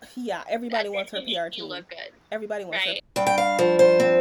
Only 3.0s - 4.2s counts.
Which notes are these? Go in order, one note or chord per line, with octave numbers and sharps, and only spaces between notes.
G2 G5
G5
F5
F3 C5
C5
C4